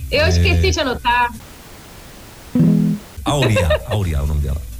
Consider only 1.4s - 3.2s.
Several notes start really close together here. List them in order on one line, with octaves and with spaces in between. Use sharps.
B3 E3 G3 G#3